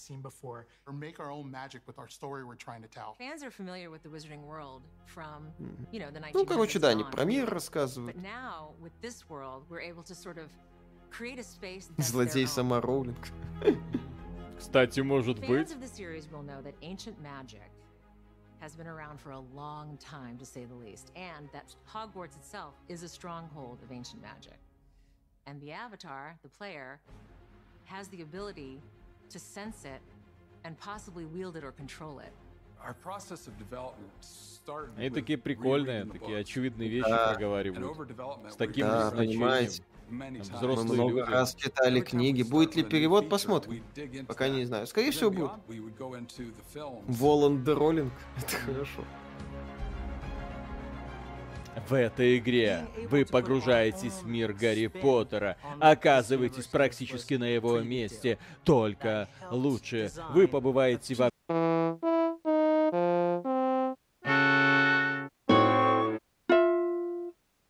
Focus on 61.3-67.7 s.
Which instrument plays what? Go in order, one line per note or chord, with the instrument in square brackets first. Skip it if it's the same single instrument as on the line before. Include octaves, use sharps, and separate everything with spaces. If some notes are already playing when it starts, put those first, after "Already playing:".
[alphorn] E3
E4
D#4
F3
C4
[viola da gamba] C#3 A4 [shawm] F#4
[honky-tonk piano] A2 D#4 [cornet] C4 [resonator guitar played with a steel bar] F#4 C#5 [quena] C#6
[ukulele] F4 E5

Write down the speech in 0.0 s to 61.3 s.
seen before. Or make our own magic with our story we're trying to tell. Fans are familiar with the Wizarding world from, you know, the 1900s Ну, короче, да, они про мир рассказывают. But now, with this world, we're able to sort of create a space Злодей сама Роулинг. Кстати, может быть. Fans of the series will know that ancient magic has been around for a long time, to say the least, and that Hogwarts itself is a stronghold of ancient magic. And the Avatar, the player, has the ability to sense it and possibly wield it or control it. Our process of development started Они такие прикольные, такие очевидные вещи проговаривают. С таким да, значением. Мы много люди. раз читали книги. Будет ли перевод, посмотрим. Пока не знаю. Скорее всего, будет. Волан де Роллинг. Это хорошо. В этой игре вы погружаетесь в мир Гарри Поттера, оказываетесь практически на его месте, только лучше. Вы побываете во